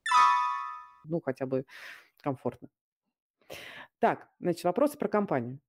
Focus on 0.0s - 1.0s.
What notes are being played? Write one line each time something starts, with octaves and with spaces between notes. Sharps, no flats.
B5 C#6 D#6 E6 A6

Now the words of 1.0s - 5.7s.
Ну, хотя бы комфортно. Так, значит, вопросы про компанию.